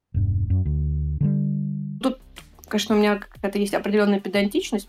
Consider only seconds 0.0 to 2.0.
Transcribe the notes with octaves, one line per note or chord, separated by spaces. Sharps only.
E1 G2
F#2
D2
D3 F#3 G3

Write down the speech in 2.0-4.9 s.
тут, конечно, у меня какая-то есть определенная педантичность,